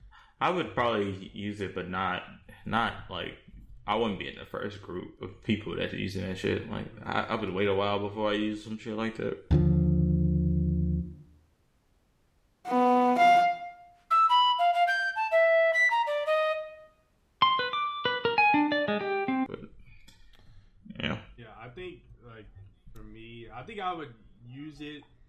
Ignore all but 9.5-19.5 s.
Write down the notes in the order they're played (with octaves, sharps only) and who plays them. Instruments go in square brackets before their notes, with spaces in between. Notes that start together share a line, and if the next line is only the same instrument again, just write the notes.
[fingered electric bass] D#2 D3 F3
[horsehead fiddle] B3
F5
[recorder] E6
B5
F5
F5
G6
A5
E5
B6
A#5
D5
D#5
[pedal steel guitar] C6
B4
D6
B4
A#4
G#5
D4
D5
G#3
G4
C4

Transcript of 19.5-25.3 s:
But yeah, Yeah, I think like for me, I think I would use it.